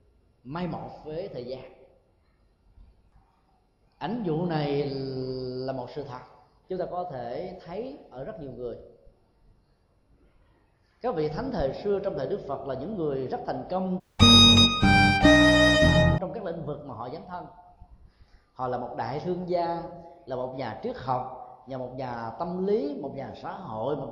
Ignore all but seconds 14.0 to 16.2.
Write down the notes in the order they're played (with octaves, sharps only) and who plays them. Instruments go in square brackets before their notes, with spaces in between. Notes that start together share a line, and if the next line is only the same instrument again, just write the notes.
[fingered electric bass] F#1 G2 A#3 [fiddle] D#6
[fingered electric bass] F1 G2 [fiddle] G5
[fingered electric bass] B1 D4 [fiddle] D#5
[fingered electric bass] F1 E2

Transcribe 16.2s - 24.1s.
trong các lĩnh vực mà họ dấn thân. Họ là một đại thương gia, là một nhà triết học, nhà một nhà tâm lý, một nhà xã hội, một